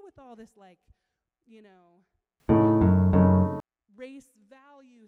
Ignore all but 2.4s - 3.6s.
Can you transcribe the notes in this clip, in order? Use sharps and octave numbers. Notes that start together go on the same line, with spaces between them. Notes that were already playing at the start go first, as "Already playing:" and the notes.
A2 C#3 A3 D#4
F#2
F#2 C#3 A3 D#4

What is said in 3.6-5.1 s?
race value